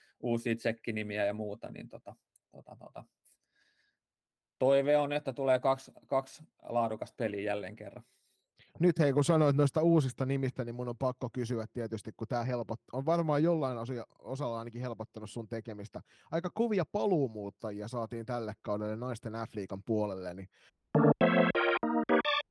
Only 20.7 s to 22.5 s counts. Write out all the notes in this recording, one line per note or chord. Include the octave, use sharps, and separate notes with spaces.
D3 D#3 A3 A#3 C#4 D4
F3 A3 B3 C5 C#5 E5
F4 A#4 C#5 D#5 G5
A#3 D#4
A#3 D#4 G4 B4 C#5
D5 A5 C#6 D6